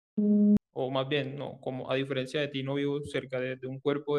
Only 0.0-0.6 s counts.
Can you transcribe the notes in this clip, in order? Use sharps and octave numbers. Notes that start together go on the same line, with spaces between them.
G#3